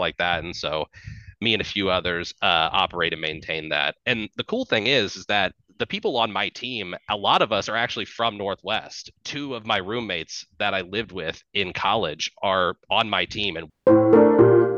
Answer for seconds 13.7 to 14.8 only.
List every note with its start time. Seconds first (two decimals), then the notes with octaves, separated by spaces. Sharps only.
13.87 A2 C5
14.13 A3 D4 A#4
14.38 A#2 G4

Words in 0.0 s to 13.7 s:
like that. And so me and a few others uh, operate and maintain that. And the cool thing is, is that the people on my team, a lot of us are actually from Northwest. Two of my roommates that I lived with in college are on my team and